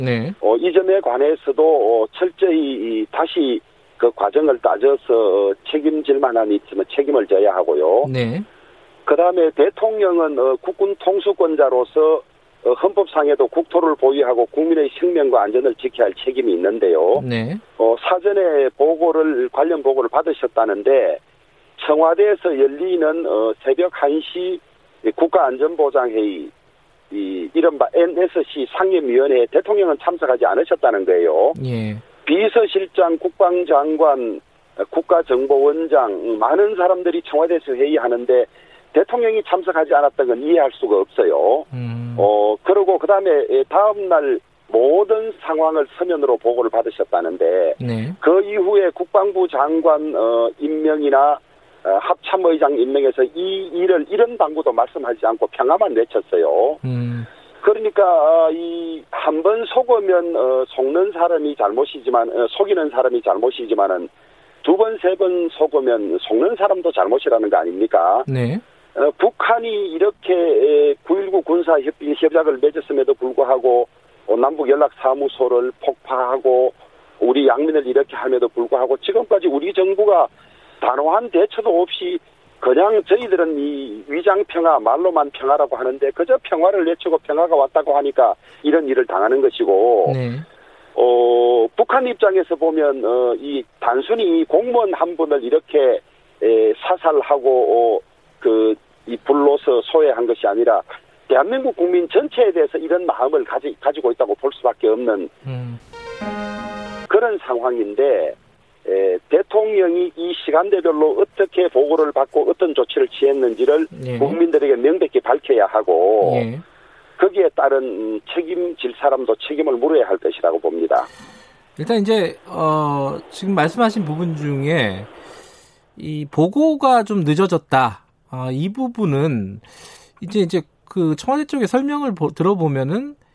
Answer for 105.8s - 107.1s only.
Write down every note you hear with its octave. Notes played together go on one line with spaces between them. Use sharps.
A#4
C5
G#3 D#5
C5
G#3 C5
D#5
A#4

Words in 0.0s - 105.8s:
네. 어, 이 점에 관해서도 어, 철저히 다시 그 과정을 따져서 어, 책임질 만한 있으면 책임을 져야 하고요. 네. 그다음에 대통령은 어, 국군 통수권자로서 어, 헌법상에도 국토를 보유하고 국민의 생명과 안전을 지켜야 할 책임이 있는데요. 네. 어, 사전에 보고를 관련 보고를 받으셨다는데 청와대에서 열리는 어, 새벽 1시 국가안전보장회의 이 이른바 NSC 상임위원회에 대통령은 참석하지 않으셨다는 거예요. 예. 비서실장, 국방장관, 국가정보원장 많은 사람들이 청와대에서 회의하는데 대통령이 참석하지 않았던 건 이해할 수가 없어요. 음. 어 그리고 그 다음에 다음 날 모든 상황을 서면으로 보고를 받으셨다는데 네. 그 이후에 국방부 장관 어 임명이나 어, 합참의장 임명해서 이 일을 이런 당부도 말씀하지 않고 평화만 외쳤어요. 음. 그러니까 어, 이한 번 속으면 어, 속는 사람이 잘못이지만 어, 속이는 사람이 잘못이지만은 두 번 세번 속으면 속는 사람도 잘못이라는 거 아닙니까? 네. 어, 북한이 이렇게 9.19 군사 협의 협약을 맺었음에도 불구하고 어, 남북 연락 사무소를 폭파하고 우리 양민을 이렇게 함에도 불구하고 지금까지 우리 정부가 단호한 대처도 없이 그냥 저희들은 이 위장 평화 말로만 평화라고 하는데 그저 평화를 외치고 평화가 왔다고 하니까 이런 일을 당하는 것이고 네. 어 북한 입장에서 보면 어 이 단순히 공무원 한 분을 이렇게 에, 사살하고 어, 그 이 불로서 소외한 것이 아니라 대한민국 국민 전체에 대해서 이런 마음을 가지, 가지고 있다고 볼 수밖에 없는 음.